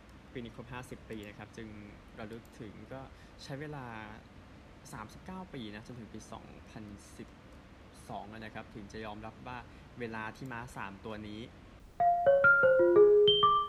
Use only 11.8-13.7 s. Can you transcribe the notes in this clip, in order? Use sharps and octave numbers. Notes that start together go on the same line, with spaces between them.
F5
C#5
F6
C5
F4
G#4
G7
D6